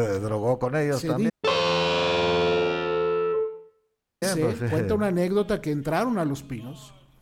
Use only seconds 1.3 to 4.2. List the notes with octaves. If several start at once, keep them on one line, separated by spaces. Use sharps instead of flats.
A4 C5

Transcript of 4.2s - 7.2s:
dice, pues, cuenta una anécdota que entraron a Los Pinos